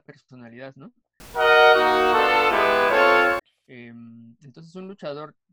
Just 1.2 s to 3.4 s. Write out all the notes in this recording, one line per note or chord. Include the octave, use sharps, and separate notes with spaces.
F#4 A#4 D#5 F#5
A#3 D#4 F#4
B3 D4 F4 A4
G#3 B3 E4 G4 B4
C4 F4 A4 C#5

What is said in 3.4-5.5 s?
Em, entonces un luchador